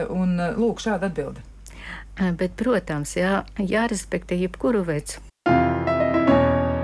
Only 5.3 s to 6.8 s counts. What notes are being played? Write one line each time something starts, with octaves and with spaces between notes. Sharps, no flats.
F2 C3 E3 F4 F5
E5
D#5
E4 E5
E2 B2 C#4 C#5